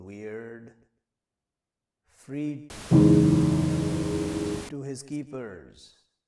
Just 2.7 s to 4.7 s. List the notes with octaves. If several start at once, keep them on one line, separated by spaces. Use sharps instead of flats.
F#1 E2 G#2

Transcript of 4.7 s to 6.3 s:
to his keepers,